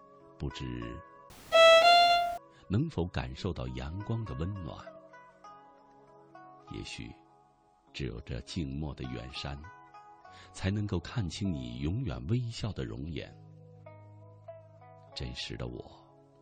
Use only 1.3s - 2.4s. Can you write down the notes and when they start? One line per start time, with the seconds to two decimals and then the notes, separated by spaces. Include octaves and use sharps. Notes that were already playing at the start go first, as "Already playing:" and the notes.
1.53 E5
1.84 F5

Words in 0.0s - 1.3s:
不知